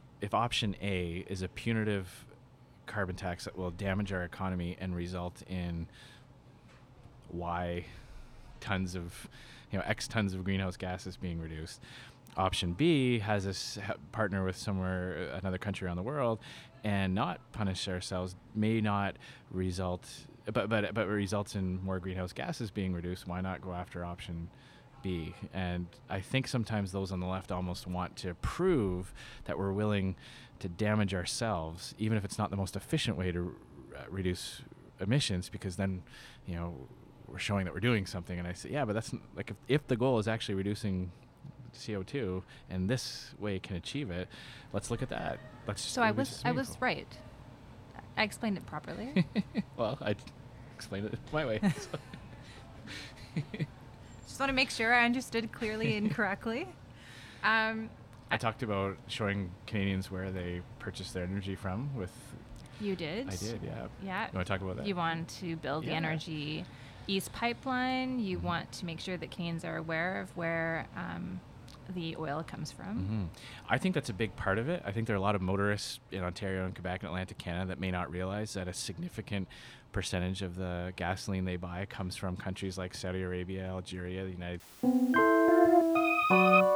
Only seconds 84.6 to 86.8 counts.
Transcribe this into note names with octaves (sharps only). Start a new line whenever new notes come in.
B3 C4
E4 A4 C6 G6
F4
F5 D#6
F#3 F#4 D5 B5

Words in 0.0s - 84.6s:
if option A is a punitive carbon tax that will damage our economy and result in Y tons of, you know, X tons of greenhouse gases being reduced. Option B has us partner with somewhere, uh, another country around the world, and not punish ourselves. May not result, but but but results in more greenhouse gases being reduced. Why not go after option be. And I think sometimes those on the left almost want to prove that we're willing to damage ourselves, even if it's not the most efficient way to uh, reduce emissions, because then, you know, we're showing that we're doing something. And I say, yeah, but that's like if, if the goal is actually reducing CO2 and this way can achieve it, let's look at that. Let's so I was I was right. I explained it properly. well, I explained it my way. Just want to make sure I understood clearly and correctly. Um, I talked about showing Canadians where they purchase their energy from with. You did. I did, yeah. Yeah. You want to talk about that? You want to build yeah. the energy east pipeline. You mm-hmm. want to make sure that Canadians are aware of where um, the oil comes from. Mm-hmm. I think that's a big part of it. I think there are a lot of motorists in Ontario and Quebec and Atlantic Canada that may not realize that a significant percentage of the gasoline they buy comes from countries like Saudi Arabia, Algeria, the United